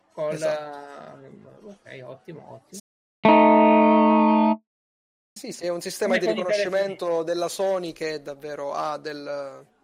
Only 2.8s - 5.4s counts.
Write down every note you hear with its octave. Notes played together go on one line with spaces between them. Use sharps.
A3 D#4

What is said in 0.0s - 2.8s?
Col, esatto. Ok, ottimo, ottimo.